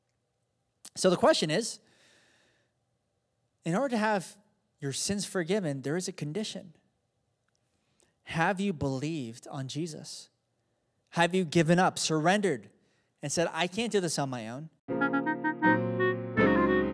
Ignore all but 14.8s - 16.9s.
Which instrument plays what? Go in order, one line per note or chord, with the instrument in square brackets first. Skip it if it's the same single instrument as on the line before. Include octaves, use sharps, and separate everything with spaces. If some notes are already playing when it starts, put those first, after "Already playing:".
[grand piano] C#3 F3 A#3
[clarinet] C#4
C#4
D#4
D#4
[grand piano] A#2 F#3 C4 [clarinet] D#4
[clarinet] F#4
[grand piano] C#2 C#3 F#3 C4 D#4 [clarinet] A4
[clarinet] F#4
F4
F#4